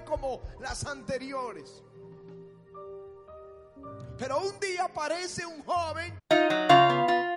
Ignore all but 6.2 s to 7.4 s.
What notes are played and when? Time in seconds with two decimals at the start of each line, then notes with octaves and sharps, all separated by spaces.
6.31 D#4 F4 D#5
6.50 F#3
6.69 C#3 F4 F5
6.90 B3
7.08 F4